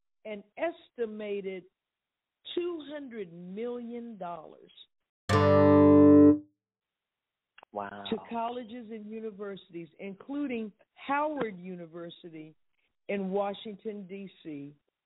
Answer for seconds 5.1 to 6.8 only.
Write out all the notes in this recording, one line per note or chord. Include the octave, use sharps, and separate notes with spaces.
G2 D3